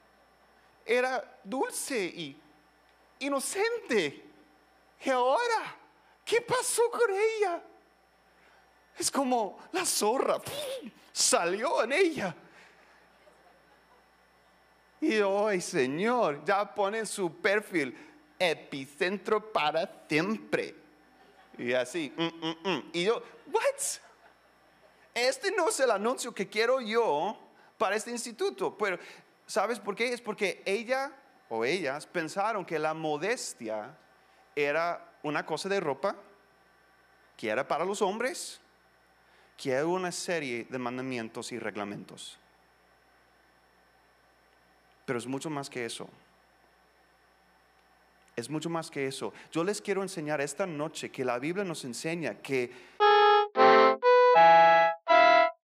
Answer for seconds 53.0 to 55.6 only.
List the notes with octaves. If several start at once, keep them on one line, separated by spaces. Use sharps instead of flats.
G#4 A4
A3 C4 G4
B4
E5 G#5
E5 F5 B5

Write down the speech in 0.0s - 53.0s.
Era dulce y inocente. Y ahora ¿Qué pasó con ella? Es como la zorra salió en ella. Y hoy, Señor, ya pone su perfil epicentro para siempre. Y así, mm, mm, mm. y yo, ¿what? Este no es el anuncio que quiero yo para este instituto. Pero, ¿sabes por qué? Es porque ella o ellas pensaron que la modestia era una cosa de ropa que era para los hombres, que era una serie de mandamientos y reglamentos. Pero es mucho más que eso. Es mucho más que eso. Yo les quiero enseñar esta noche que la Biblia nos enseña que